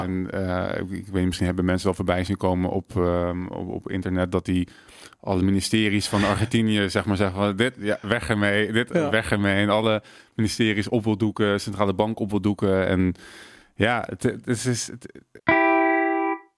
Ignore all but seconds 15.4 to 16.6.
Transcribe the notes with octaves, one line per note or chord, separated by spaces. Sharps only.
E4 G4